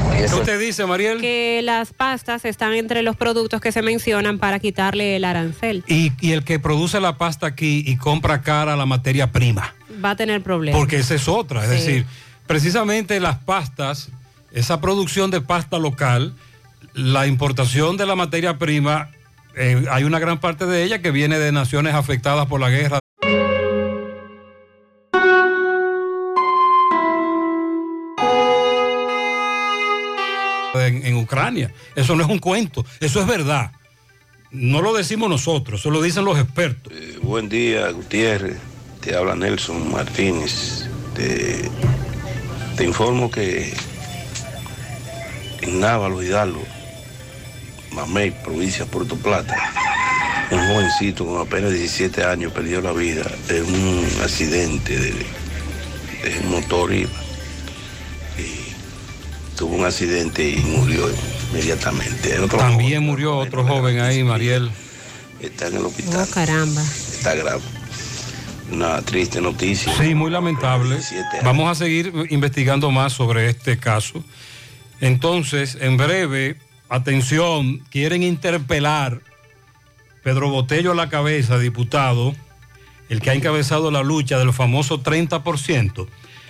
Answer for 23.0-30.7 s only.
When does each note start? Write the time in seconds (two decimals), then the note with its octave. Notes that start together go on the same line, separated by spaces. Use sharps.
23.22 F#2 G#3 G#4 C5 C#5
25.14 F#4
26.36 C6
26.91 E4
28.18 B3 G#4 F#5 G#5
29.09 G#4
30.17 G4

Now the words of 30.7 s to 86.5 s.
de- en Ucrania. Eso no es un cuento, eso es verdad. No lo decimos nosotros, eso lo dicen los expertos. Eh, buen día, Gutiérrez. Te habla Nelson Martínez. Te, informo que en Návalo, Hidalgo, Mamey, provincia de Puerto Plata, un jovencito con apenas 17 años perdió la vida en un accidente de, motor. Y tuvo un accidente y murió inmediatamente. Otro También murió otro joven ahí, Mariel. está en el hospital. Oh, caramba. Está grave. Una triste noticia. Sí, muy lamentable. Vamos a seguir investigando más sobre este caso. Entonces, en breve, atención, quieren interpelar Pedro Botello a la cabeza, diputado, el que ha encabezado la lucha del famoso 30%,